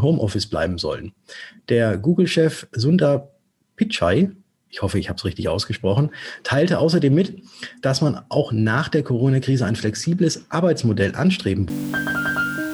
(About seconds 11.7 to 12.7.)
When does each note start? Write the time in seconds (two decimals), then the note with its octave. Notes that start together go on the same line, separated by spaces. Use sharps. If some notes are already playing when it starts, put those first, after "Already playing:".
Already playing: D3 G3 B3 D4
11.94 G6
12.07 G6
12.15 F6
12.26 G6
12.36 F6
12.58 D#4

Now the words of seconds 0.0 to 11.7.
Homeoffice bleiben sollen. Der Google-Chef Sundar Pichai, ich hoffe, ich habe es richtig ausgesprochen, teilte außerdem mit, dass man auch nach der Corona-Krise ein flexibles Arbeitsmodell anstreben